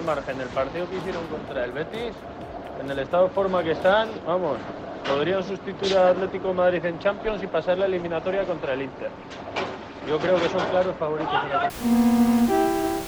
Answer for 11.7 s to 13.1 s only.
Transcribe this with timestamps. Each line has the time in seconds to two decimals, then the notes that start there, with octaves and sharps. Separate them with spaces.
11.80 A#3 B3
12.50 E4 G4